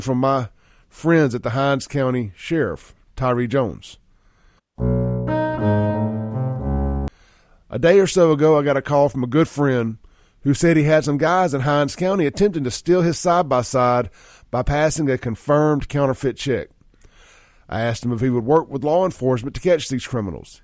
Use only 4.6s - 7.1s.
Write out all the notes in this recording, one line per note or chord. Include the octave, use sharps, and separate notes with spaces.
B1
D#4
G#2 D#4
A2
C3
C#2